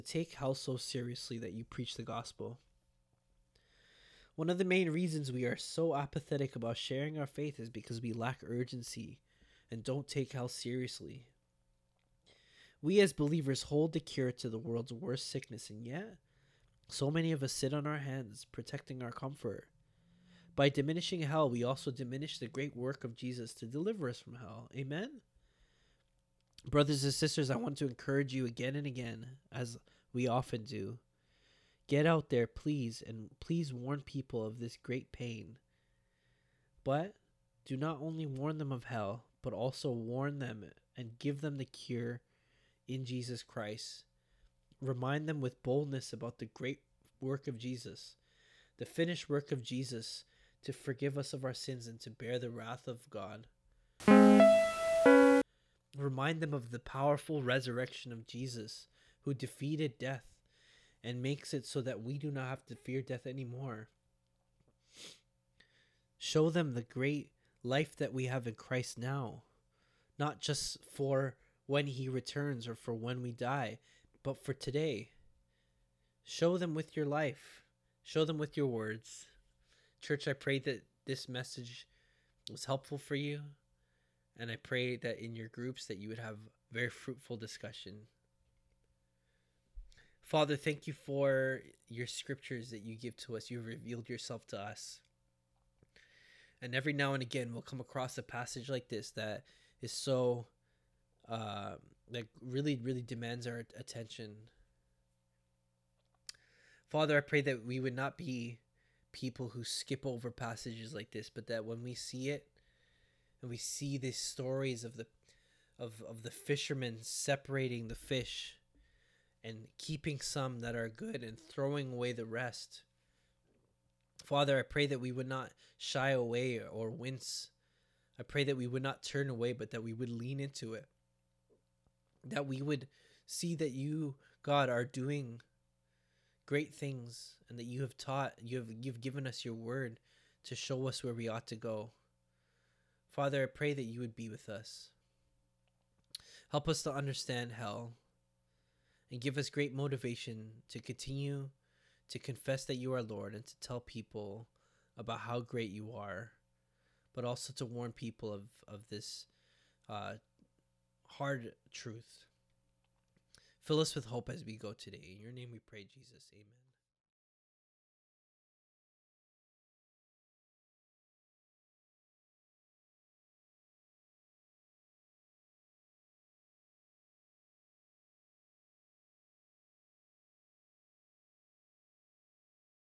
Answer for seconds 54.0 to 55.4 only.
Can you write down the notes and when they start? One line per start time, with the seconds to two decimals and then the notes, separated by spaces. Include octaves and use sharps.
54.08 G#3 C4
54.40 E5
55.06 C#4 B4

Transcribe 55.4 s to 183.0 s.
Remind them of the powerful resurrection of Jesus, who defeated death and makes it so that we do not have to fear death anymore. Show them the great life that we have in Christ now, not just for when he returns or for when we die, but for today. Show them with your life, show them with your words. Church, I pray that this message was helpful for you. And I pray that in your groups that you would have very fruitful discussion. Father, thank you for your scriptures that you give to us. You've revealed yourself to us. And every now and again, we'll come across a passage like this that is so, uh, that really, really demands our attention. Father, I pray that we would not be people who skip over passages like this, but that when we see it and we see these stories of the of, of the fishermen separating the fish and keeping some that are good and throwing away the rest. Father, I pray that we would not shy away or wince. I pray that we would not turn away, but that we would lean into it. That we would see that you, God, are doing great things and that you have taught, you have you've given us your word to show us where we ought to go. Father, I pray that you would be with us. Help us to understand hell and give us great motivation to continue to confess that you are Lord and to tell people about how great you are, but also to warn people of, of this uh, hard truth. Fill us with hope as we go today. In your name we pray, Jesus. Amen.